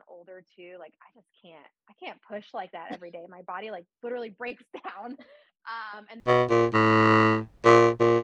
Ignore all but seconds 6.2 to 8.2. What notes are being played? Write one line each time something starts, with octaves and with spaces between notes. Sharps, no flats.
B2
A#2
A2
A#2
A#2